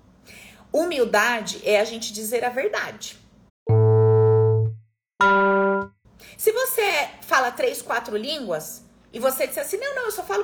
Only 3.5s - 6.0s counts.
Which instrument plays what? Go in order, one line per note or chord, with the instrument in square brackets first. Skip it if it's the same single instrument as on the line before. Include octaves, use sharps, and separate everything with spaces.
[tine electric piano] A2 [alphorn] A4
[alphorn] G3 [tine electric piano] B5 F6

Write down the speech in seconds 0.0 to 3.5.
Humildade é a gente dizer a verdade.